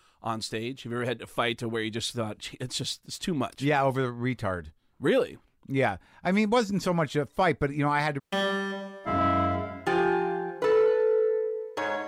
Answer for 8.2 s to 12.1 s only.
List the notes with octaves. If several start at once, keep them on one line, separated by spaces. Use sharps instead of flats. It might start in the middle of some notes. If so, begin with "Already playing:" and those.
G3
F#2 G#3 E4 F5
F3 F4 G4 G#5
A4 B4
G#2 G#3 C#5